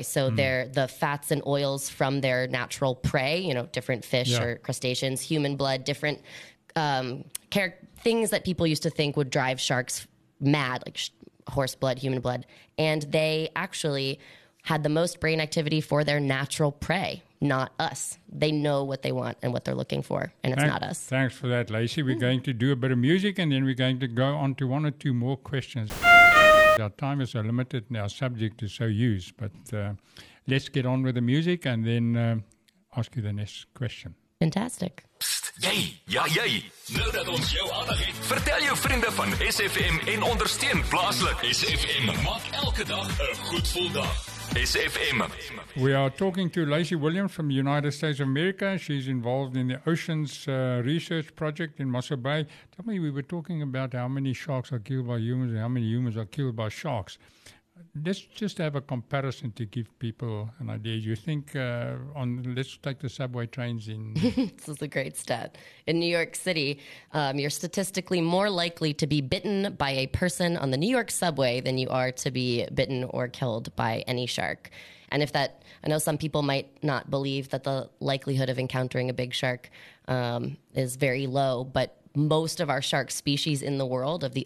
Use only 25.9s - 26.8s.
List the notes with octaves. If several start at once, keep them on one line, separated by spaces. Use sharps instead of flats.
F5
D#5